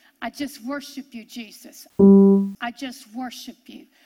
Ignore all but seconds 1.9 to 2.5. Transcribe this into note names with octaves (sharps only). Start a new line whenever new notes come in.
G3